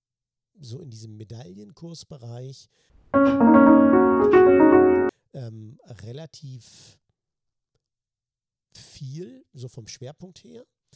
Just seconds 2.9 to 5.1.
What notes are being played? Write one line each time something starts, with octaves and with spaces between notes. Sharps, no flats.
C#4
C#4
A#3
D#4
C#4
D#4
F#4
G#4
F#4
C#4
D#4
F#4